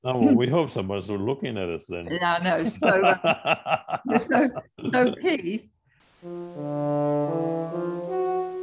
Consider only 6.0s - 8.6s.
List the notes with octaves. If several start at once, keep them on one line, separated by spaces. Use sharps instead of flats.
F3
D3
E3
F3
F#4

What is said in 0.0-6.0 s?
Oh, well, we hope someone's looking at us then. Yeah, no. So, um, so, so Keith,